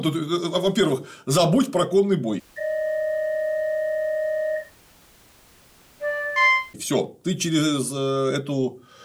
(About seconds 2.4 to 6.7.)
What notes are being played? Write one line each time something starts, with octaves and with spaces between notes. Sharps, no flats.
D5 D#5
D5
C6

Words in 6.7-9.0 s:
Все, ты через э, эту